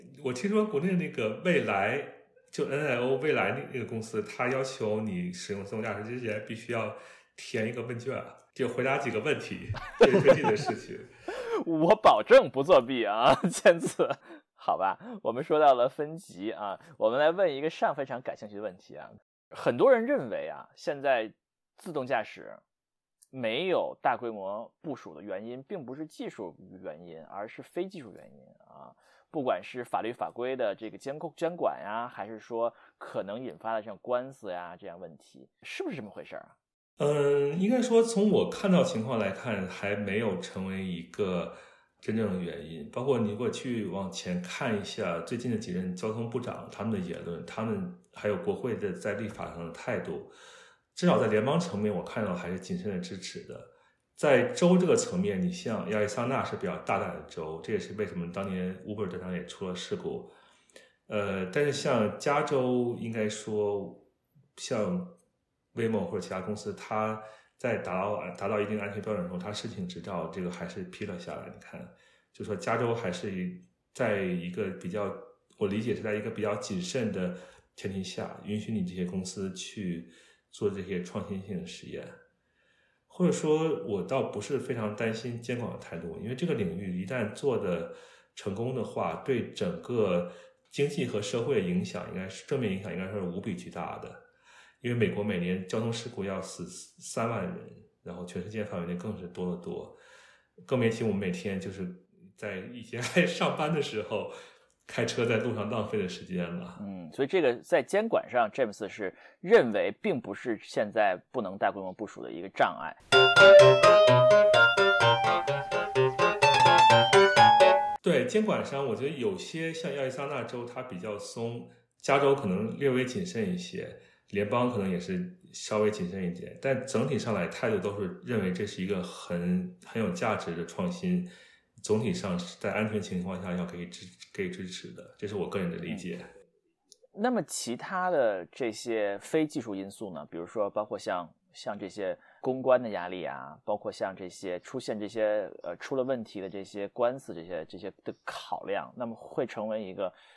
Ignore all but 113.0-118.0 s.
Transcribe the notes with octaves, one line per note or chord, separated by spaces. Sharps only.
C3 F5
E3 G3 F5
C3 E5
F3 G#3 D#5
B2
G#3
A#2 F5
G3 F5
A#2 G5
F3 A3
C#3
F3 G#3
C3
F3 G#3
C#3 A5
G#5
A5
F3 A3 G#5
A5
A#2 G5
G3 F#5
A2 G#5
F#3 A3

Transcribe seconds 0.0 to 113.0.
我听说国内那个未来。就 N I O 未来那那个公司，它要求你使用自动驾驶之前，必须要 填一个问卷，就回答几个问题，这是最近的事情。我保证不作弊啊， 签字。好吧，我们说到了分级啊，我们来问一个上非常感兴趣的问题啊。很多人认为啊，现在自动驾驶。没有大规模部署的原因，并不是技术原因，而是非技术原因啊！不管是法律法规的这个监控监管呀，还是说可能引发的像官司呀这样问题，是不是这么回事啊？嗯，应该说从我看到情况来看，还没有成为一个真正的原因。包括你如果去往前看一下最近的几任交通部长他们的言论，他们还有国会的在立法上的态度。至少在联邦层面，我看到还是谨慎的支持的。在州这个层面，你像亚利桑那是比较大胆的州，这也是为什么当年 Uber 这上也出了事故。呃，但是像加州，应该说像 Waymo 或者其他公司，它 在达到达到一定安全标准的时候，它申请执照这个还是批了下来。你看，就说加州还是在一个比较，我理解是在一个比较谨慎的前提下，允许你这些公司去做这些创新性的实验。或者说，我倒不是非常担心监管的态度，因为这个领域一旦做的成功的话，对整个经济和社会的影响，应该是正面影响，应该是无比巨大的。因为美国每年交通事故要死三万人，然后全世界范围内更是多得多，更别提我们每天就是在以前 还上班的时候。开车在路上浪费的时间了，嗯，所以这个在监管上，James 是认为并不是现在不能大规模部署的一个障碍。